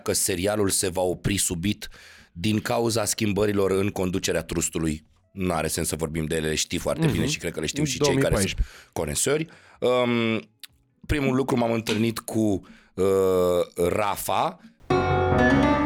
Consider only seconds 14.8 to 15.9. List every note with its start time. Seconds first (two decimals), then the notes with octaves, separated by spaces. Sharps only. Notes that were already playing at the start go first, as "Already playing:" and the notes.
14.90 F#1 F#4
15.10 F#1
15.31 C#2
15.38 B3
15.50 C#2 C#4
15.63 D4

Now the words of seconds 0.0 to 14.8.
că serialul se va opri subit din cauza schimbărilor în conducerea trustului, nu are sens să vorbim de ele, le știi foarte bine și cred că le știu și cei care 2014. sunt conesori. Um, primul lucru m-am întâlnit cu uh, Rafa,